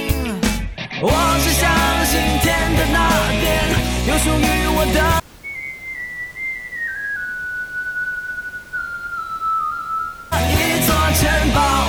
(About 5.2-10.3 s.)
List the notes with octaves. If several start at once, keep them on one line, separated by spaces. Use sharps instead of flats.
C#7
C7
B6
C7
B6
B6
A#6
G6
G#6
F#6
F#6
F6
F6
E6
D#6
F6
E6
F6